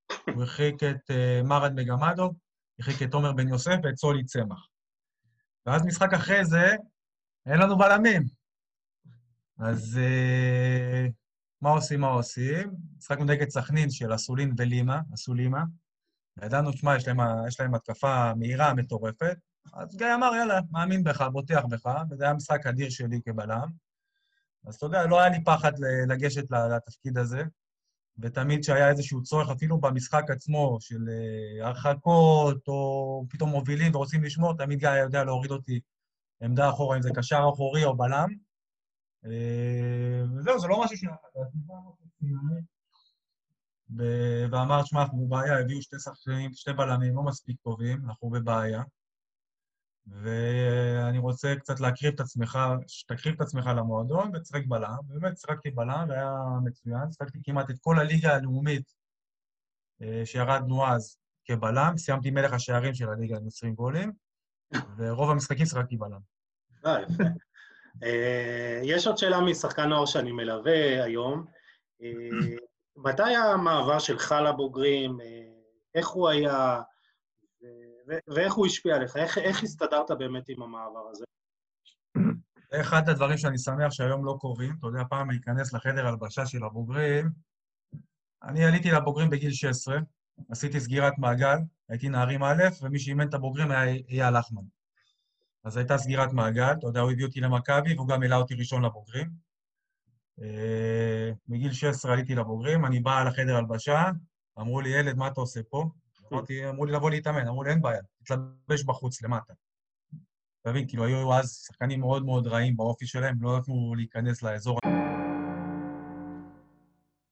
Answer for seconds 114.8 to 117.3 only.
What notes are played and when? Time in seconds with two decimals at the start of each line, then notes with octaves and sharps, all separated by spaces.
114.83 F#1 D3 F3 D5 G#5 D7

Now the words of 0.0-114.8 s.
הוא הרחיק את מרד מגמדוב, הרחיק את עומר בן יוסף ואת סולי צמח. ואז משחק אחרי זה, אין לנו בלמים. אז מה עושים, מה עושים? משחקנו נגד סכנין של אסולין ולימה, אסולימה. וידענו, שמע, יש, יש להם התקפה מהירה, מטורפת. אז גיא אמר, יאללה, מאמין בך, בוטח בך, וזה היה משחק אדיר שלי כבלם. אז אתה יודע, לא היה לי פחד לגשת לתפקיד הזה, ותמיד כשהיה איזשהו צורך, אפילו במשחק עצמו, של הרחקות, או פתאום מובילים ורוצים לשמור, תמיד גיא יודע להוריד אותי עמדה אחורה, אם זה קשר אחורי או בלם. וזהו, זה לא משהו ש... ואמר, שמע, אנחנו בבעיה, הביאו שתי שחקנים, שתי בלמים לא מספיק טובים, אנחנו בבעיה. ואני רוצה קצת להקריב את עצמך, שתקריב את עצמך למועדון ותשחק בלם. באמת שיחקתי בלם והיה מצוין, שיחקתי כמעט את כל הליגה הלאומית שירדנו אז כבלם, סיימתי מלך השערים של הליגה עם 20 גולים, ורוב המשחקים שיחקתי בלם. אה, יפה. יש עוד שאלה משחקן נוער שאני מלווה היום. מתי המעבר שלך לבוגרים? איך הוא היה? ואיך הוא השפיע עליך? איך, איך הסתדרת באמת עם המעבר הזה? זה אחד הדברים שאני שמח שהיום לא קורים. אתה יודע, פעם להיכנס לחדר הלבשה של הבוגרים. אני עליתי לבוגרים בגיל 16, עשיתי סגירת מעגל, הייתי נערים א', ומי שאימן את הבוגרים היה אייל לחמן. אז הייתה סגירת מעגל, אתה יודע, הוא הביא אותי למכבי, והוא גם העלה אותי ראשון לבוגרים. מגיל 16 עליתי לבוגרים, אני בא לחדר הלבשה, אמרו לי, ילד, מה אתה עושה פה? אמרתי, אמרו לי לבוא להתאמן, אמרו לי, אין בעיה, תתלבש בחוץ, למטה. אתה מבין, כאילו, היו אז שחקנים מאוד מאוד רעים באופי שלהם, לא נתנו להיכנס לאזור